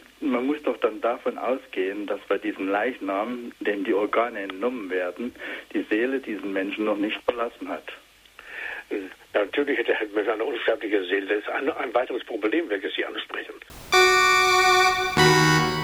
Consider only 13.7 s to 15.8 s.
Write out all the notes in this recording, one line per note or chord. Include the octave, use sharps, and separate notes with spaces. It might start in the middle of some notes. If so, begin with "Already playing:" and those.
F#4 D6
D#2 F#4 B5